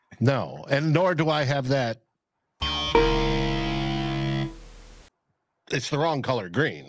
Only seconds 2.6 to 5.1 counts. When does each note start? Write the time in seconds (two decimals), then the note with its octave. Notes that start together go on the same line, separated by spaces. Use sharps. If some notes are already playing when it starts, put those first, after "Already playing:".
2.62 D2 D#3
2.95 D#1 C#2 E4 A#4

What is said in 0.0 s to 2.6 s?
No, and nor do I have that.